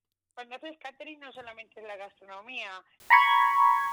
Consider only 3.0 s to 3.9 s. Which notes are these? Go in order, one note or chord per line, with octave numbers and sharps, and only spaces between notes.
A#5 B5 C#6 G#6